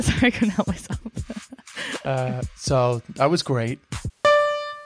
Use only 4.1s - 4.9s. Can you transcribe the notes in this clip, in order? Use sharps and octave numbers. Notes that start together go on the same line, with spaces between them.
D5